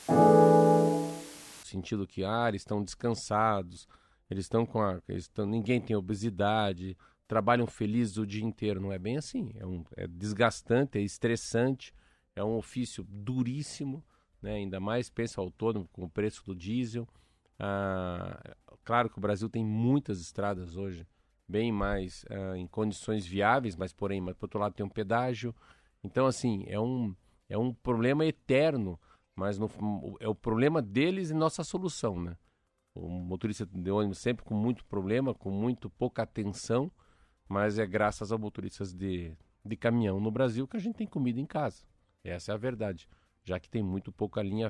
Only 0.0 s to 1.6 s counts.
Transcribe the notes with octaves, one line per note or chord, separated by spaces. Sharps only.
E3 A3 D4 G#4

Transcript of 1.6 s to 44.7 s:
sentido que ah, eles estão descansados, eles estão com a. Eles estão, ninguém tem obesidade, trabalham felizes o dia inteiro. Não é bem assim. É, um, é desgastante, é estressante, é um ofício duríssimo né? ainda mais pensa autônomo com o preço do diesel. Ah, claro que o Brasil tem muitas estradas hoje, bem mais ah, em condições viáveis, mas porém, mas, por outro lado tem um pedágio. Então, assim, é um, é um problema eterno, mas no, é o problema deles e nossa solução, né? O motorista de ônibus sempre com muito problema, com muito pouca atenção, mas é graças aos motoristas de, de caminhão no Brasil que a gente tem comida em casa. Essa é a verdade. Já que tem muito pouca linha